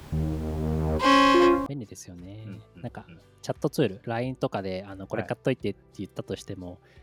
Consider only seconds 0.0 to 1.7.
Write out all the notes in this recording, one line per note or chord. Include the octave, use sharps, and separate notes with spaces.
D#2
C#4 C5
F4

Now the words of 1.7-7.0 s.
便利ですよね。うんうん、なんか、チャットツール、LINE とかで、あのこれ買っといてって言ったとしても、はい、